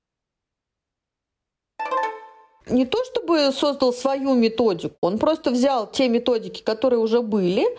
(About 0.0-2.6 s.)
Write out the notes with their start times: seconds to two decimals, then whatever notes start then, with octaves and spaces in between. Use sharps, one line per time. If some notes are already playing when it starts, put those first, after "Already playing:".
1.79 A5
1.85 D5
1.91 C5
1.97 A5
2.03 A4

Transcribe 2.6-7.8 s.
э, не то чтобы создал свою методику, он просто взял те методики, которые уже были,